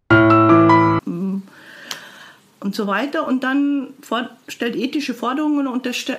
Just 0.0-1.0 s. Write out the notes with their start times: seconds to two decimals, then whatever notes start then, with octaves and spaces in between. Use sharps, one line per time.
0.10 A2 F6
0.30 E6
0.49 E3 D6
0.69 B5